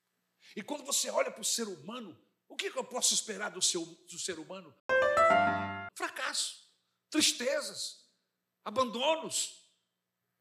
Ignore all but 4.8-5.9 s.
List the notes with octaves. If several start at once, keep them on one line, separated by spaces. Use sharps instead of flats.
C5
D5
E5
G2 F5
G2